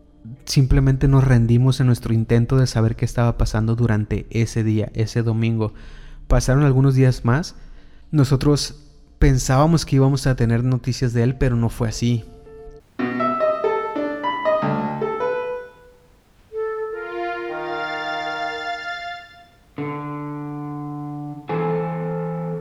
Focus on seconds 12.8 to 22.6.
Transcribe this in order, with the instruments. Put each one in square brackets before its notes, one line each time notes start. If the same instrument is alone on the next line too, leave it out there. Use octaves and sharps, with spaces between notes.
[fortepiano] B2
E5
D#5
A4
D4
B5
D#5
D2
A4
B4
[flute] A4
[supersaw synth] F4 [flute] A#4
[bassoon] D#3 [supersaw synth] F5 A6
[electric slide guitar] D3
E3 A4 C5 G#5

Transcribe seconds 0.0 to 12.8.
simplemente nos rendimos en nuestro intento de saber qué estaba pasando durante ese día, ese domingo. Pasaron algunos días más. Nosotros Pensábamos que íbamos a tener noticias de él, pero no fue así.